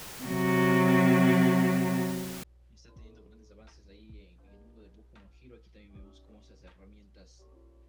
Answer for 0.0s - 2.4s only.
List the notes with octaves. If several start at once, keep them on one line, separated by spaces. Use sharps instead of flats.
C3 F#3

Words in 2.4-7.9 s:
está teniendo grandes avances ahí en, el mundo de Boku no Hero. Aquí también vemos cómo esas herramientas